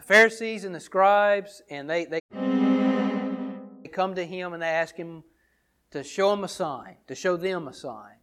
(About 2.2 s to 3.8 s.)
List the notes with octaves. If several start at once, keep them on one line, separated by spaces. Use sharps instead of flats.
G3 G#3 B3 C4